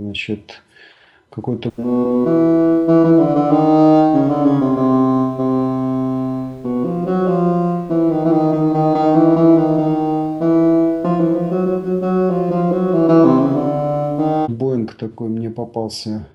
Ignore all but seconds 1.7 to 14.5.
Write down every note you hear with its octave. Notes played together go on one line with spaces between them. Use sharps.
A#2
B2
B2
E3
E3
E3
D3
D3
D#3
C#3
D3
C#3
C3
C3
C3
B2
F3
F#3
F3
E3
D#3
E3
D#3
D#3
D#3
D#3
E3
E3
D#3
D#3
E3
F3
E3
F3
F#3
F#3
F#3
F#3
F3
F3
F#3
E3
E3
C3
C#3
D3
D#3